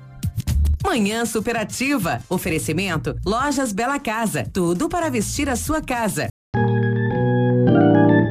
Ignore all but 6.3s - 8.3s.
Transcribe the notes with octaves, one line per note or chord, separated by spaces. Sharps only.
A#2 G3 A#3 G#5
G#5
G#5
A5
B2 F#3 B3 G#5
A2 E3 G3 A#3 D4 G5
F5
F#5
G#5
A5